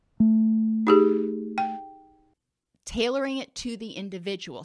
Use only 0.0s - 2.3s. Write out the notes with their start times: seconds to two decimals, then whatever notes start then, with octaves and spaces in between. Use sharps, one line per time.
0.20 A3
0.87 D#4 G4 G#4
1.58 G5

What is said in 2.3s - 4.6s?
tailoring it to the individual.